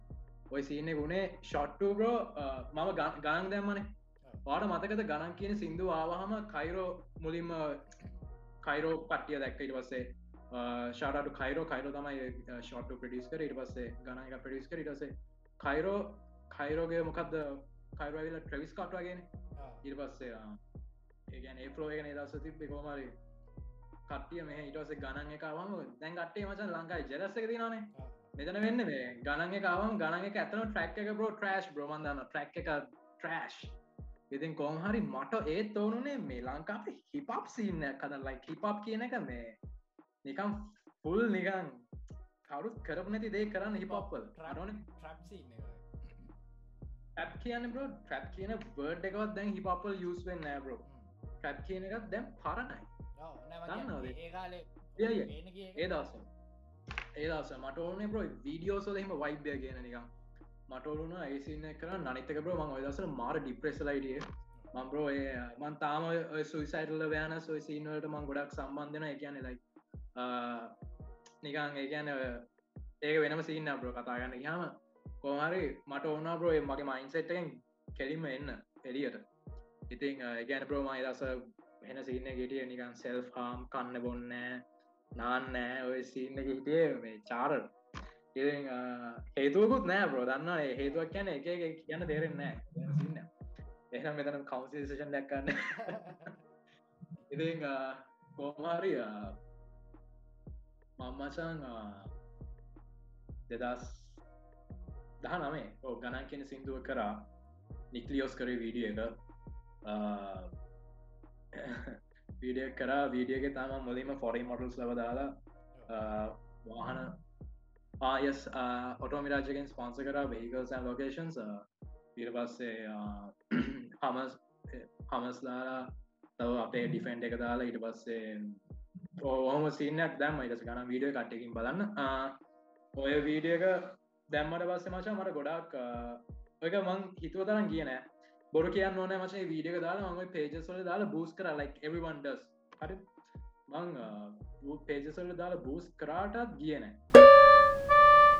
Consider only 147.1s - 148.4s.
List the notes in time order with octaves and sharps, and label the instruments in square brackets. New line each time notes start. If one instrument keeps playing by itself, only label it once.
[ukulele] C#5 [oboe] D5
[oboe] D5